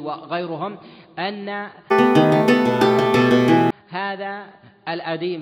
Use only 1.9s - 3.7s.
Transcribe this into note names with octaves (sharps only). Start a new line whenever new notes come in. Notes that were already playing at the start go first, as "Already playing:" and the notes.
Already playing: A3 G4 A4 B4
B3
D#3
A3
B3 A4
B2
A3 G4
A3
B2 A4
B2
E3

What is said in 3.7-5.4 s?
هذا الأديم